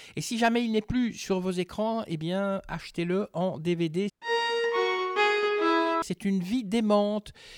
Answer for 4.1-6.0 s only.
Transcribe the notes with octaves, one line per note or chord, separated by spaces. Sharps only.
A#4 A#5
F#4 C#6
G#4
E4 E5